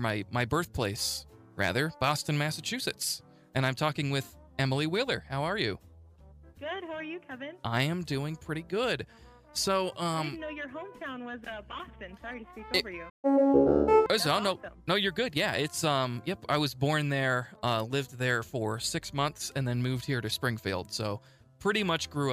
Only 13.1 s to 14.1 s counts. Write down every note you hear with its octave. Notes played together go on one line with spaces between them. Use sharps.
C#4
C#4
C#2
D2
A4